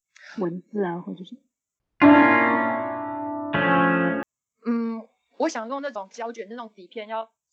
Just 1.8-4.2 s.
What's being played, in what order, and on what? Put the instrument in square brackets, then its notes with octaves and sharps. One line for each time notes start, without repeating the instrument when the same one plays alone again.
[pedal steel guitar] A#3 C#4 F4 [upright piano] D4 E4
[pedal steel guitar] F3 A3 C#4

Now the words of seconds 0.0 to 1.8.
文字啊，或者是